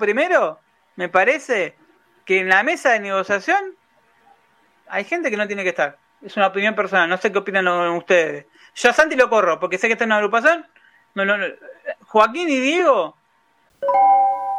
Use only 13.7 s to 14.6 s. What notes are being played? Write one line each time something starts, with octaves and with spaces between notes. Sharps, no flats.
C#5
B5
G5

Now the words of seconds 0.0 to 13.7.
primero, me parece que en la mesa de negociación hay gente que no tiene que estar. Es una opinión personal, no sé qué opinan ustedes. Yo a Santi lo corro, porque sé que está en una agrupación. No, no, Joaquín y Diego.